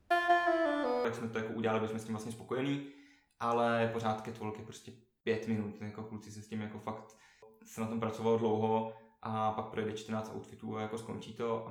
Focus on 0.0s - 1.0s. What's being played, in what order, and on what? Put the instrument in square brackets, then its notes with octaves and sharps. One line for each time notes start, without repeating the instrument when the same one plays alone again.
[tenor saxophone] F4
F4
E4
D4
B3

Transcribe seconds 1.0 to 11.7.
jak jsme to jako udělali, byli jsme s tím vlastně spokojení, ale pořád Catwalk je prostě pět minut, jako kluci se s tím jako fakt se na tom pracovalo dlouho a pak projde 14 outfitů a jako skončí to a